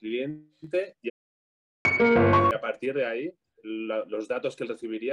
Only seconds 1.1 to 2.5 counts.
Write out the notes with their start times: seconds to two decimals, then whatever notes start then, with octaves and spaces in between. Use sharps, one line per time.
1.85 C#7
2.00 A#3
2.15 G1
2.33 C#6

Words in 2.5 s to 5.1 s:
a partir de ahí los datos que él recibiría